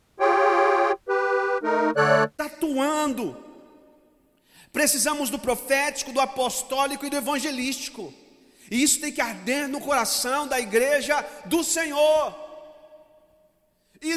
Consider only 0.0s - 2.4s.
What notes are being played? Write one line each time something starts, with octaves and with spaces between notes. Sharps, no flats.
F4 G4 G#4 C#5 G5
G4 B4
A3 D#4 A#4
D3 A3 A4 C#5 D5 F#6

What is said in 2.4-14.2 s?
atuando. Precisamos do profético, do apostólico e do evangelístico. E isso tem que arder no coração da igreja do Senhor. E